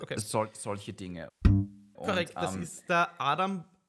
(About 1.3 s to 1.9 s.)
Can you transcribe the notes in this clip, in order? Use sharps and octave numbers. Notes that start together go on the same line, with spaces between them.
G2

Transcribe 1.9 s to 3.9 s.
Korrekt, Und, das ähm, ist der Adam,